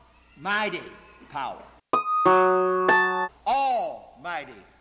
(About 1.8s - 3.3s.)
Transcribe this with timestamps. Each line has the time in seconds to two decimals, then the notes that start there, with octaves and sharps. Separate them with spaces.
1.93 D#6
2.25 F#3
2.89 A5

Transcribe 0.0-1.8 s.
mighty power,